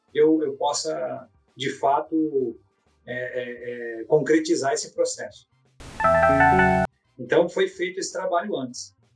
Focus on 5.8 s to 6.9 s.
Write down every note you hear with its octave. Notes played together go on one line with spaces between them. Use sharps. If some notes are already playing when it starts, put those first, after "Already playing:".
A5
E2 E5 G5
A5
E5 G5
C#3
F#5 A5
F#3
F#5 A5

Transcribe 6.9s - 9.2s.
Então, foi feito esse trabalho antes.